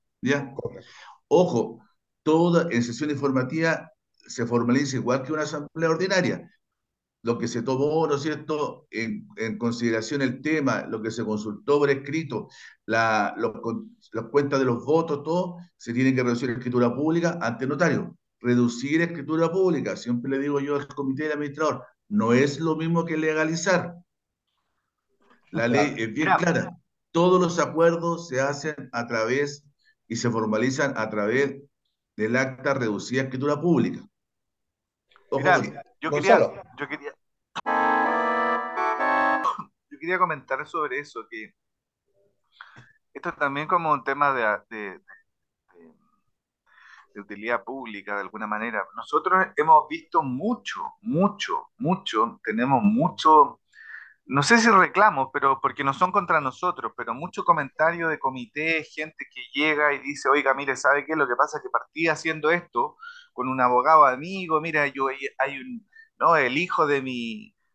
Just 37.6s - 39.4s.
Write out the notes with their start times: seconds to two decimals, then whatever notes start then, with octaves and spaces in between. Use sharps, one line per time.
37.66 A#3 C4 D#4 A4 G#5 B5
38.04 A#3 B3 E4 D5 B5
38.76 E4 F#4 A4 C#6 D6
38.99 C4 D#4 C#5 E5 A5 C#6